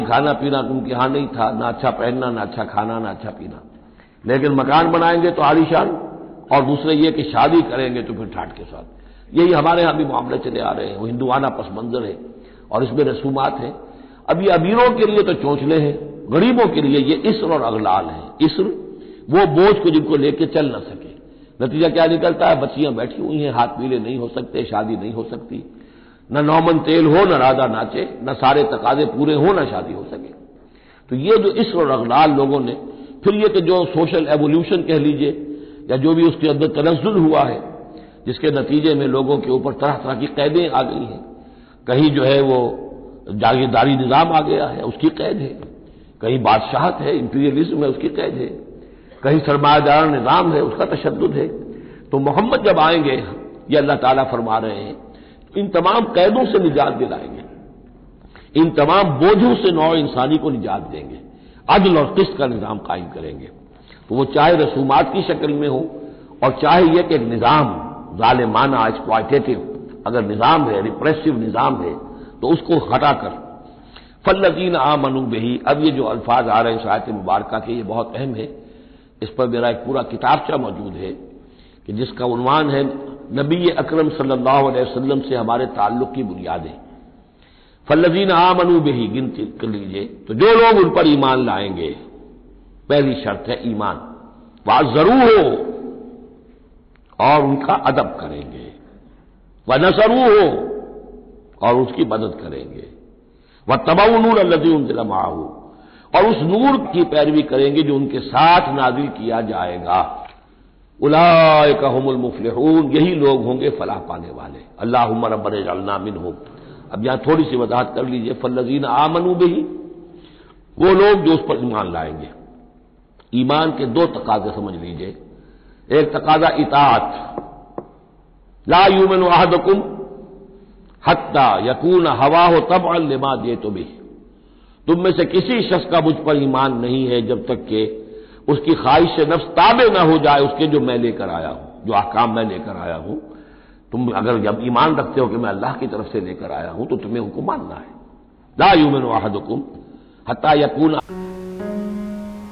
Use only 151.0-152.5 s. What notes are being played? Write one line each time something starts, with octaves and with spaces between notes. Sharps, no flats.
F#3
G#3